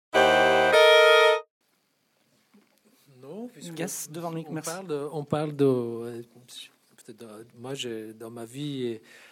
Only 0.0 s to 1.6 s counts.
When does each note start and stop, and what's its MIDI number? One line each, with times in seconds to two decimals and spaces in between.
0.14 0.71 39
0.14 0.71 63
0.14 0.71 64
0.14 0.71 67
0.14 0.71 72
0.14 0.71 78
0.73 1.34 69
0.73 1.34 70
0.73 1.34 75